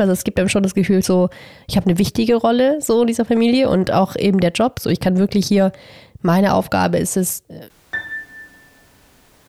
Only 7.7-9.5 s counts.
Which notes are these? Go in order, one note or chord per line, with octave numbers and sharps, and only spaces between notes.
A6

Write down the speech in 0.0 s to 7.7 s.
Also es gibt einem schon das Gefühl, so, ich habe eine wichtige Rolle so in dieser Familie und auch eben der Job. So, ich kann wirklich hier, meine Aufgabe ist es,